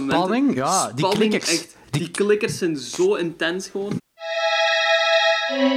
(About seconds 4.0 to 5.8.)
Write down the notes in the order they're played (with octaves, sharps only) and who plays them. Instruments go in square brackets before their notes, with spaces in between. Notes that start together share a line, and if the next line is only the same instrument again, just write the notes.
[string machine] E5 G#5 A#6
C4 C#5 B5